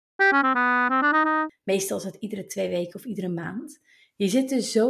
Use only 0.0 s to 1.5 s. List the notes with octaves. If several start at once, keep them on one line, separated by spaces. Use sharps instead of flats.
G4
C#4
C4
B3
C4
D4
D#4
D#4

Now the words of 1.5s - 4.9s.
Meestal is het iedere twee weken of iedere maand. Je zit dus zo